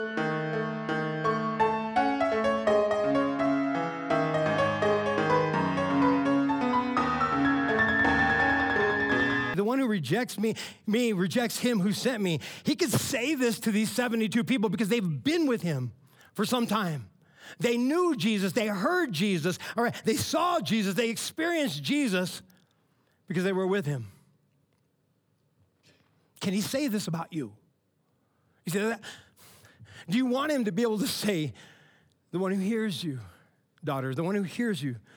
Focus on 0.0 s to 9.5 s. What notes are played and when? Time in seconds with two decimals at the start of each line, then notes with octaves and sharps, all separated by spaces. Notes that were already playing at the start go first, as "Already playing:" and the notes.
Already playing: A3 F#6
0.17 D#3
0.53 A3
0.89 D#3
1.24 A3 C#6
1.60 A3 A5
1.96 C#4 F#5
2.20 E5
2.32 A3
2.44 C#5
2.67 G#3 D#5
2.91 D#5
3.04 C#3
3.15 C#5
3.39 C#3 E5
3.75 E3
4.10 D#3 E5
4.34 D#5
4.46 G#2
4.58 C#5
4.82 G#3 D#5
5.06 C#5
5.18 D#3
5.30 B4
5.53 F#2
5.77 C#5
5.90 C#3
6.02 B4
6.25 C#3 C#5
6.49 A5
6.61 B3
6.73 B5
6.97 D#2 D#6
7.21 E6
7.32 C#3
7.45 G#6
7.68 A3 G#6
7.79 A6
7.89 G#6
7.99 A6
8.05 D#2 G#6
8.19 A6
8.30 G#6
8.39 C#4 A6
8.50 G#6
8.60 A6
8.70 G#6
8.76 G#3 A6
8.90 G#6
9.00 A6
9.10 B2 G#6
9.20 A6
9.30 G#6